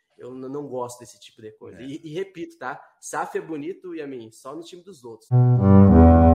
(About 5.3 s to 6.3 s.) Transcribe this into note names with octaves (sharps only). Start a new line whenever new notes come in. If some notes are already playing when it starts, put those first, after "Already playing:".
Already playing: B2
G2
E2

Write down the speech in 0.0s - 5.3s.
Eu não gosto desse tipo de coisa. É. E, e, repito, tá? SAF é bonito e a mim, só no time dos outros.